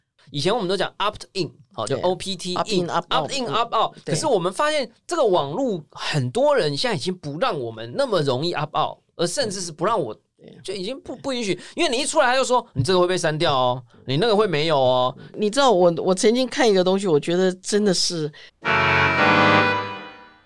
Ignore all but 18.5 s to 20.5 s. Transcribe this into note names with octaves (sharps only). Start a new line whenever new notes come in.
F#2 C#3 E3 A3 A#4
G#2 D#3 G3 A#3 D4 B4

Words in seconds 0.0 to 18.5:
以前我们都讲 opt in，好，就 O P T in opt in opt out。可是我们发现这个网络很多人现在已经不让我们那么容易 opt out，而甚至是不让我。就已经不不允许，因为你一出来他就说你这个会被删掉哦，你那个会没有哦。你知道我我曾经看一个东西，我觉得真的是，